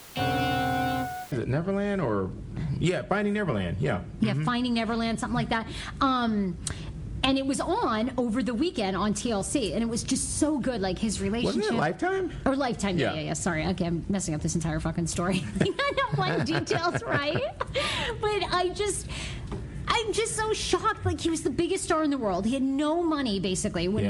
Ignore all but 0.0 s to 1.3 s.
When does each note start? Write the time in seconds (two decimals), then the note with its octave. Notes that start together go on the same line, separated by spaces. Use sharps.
0.17 E1 A#1 C#3 C4 F#5